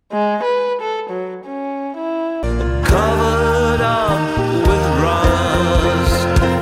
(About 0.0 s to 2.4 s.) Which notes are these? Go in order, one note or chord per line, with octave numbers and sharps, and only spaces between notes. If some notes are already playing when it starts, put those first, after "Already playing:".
G#3
B4
A4
F#3
C#4
E4